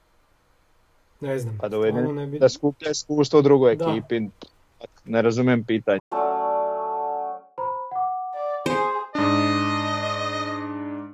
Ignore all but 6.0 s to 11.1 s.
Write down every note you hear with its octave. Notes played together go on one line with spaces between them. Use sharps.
F#3 A3 C#4 D5
C5 A#5 B5
F#5 D6
D5
G#4 C5
G#2 D4 D#5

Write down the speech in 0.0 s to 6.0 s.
Ne znam. Pa ne bi... da skuplja iskustvo u drugoj ekipi. Ne razumijem pitanje.